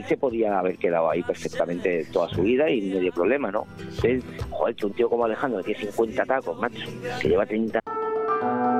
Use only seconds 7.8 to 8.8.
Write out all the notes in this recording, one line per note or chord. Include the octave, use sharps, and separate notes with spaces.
A4
A4
F5
G4
B2
A4